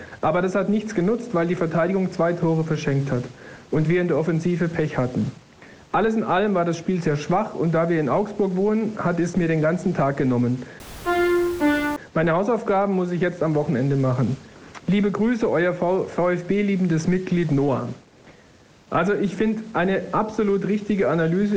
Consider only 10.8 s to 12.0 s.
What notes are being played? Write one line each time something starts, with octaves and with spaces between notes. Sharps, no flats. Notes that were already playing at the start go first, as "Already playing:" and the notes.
F4
D4